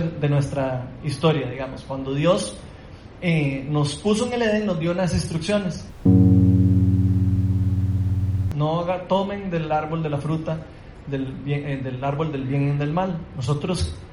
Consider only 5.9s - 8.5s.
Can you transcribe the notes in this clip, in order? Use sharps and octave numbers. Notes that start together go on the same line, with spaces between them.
F#2 A2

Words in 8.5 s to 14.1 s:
no tomen del árbol de la fruta, del, eh, del árbol del bien y del mal. Nosotros